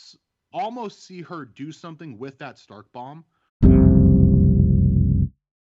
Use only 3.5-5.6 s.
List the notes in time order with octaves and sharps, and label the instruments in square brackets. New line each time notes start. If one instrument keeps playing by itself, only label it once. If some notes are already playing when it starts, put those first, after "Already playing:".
[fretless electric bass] F#1 C2 F2 C3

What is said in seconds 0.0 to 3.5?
almost see her do something with that Stark bomb,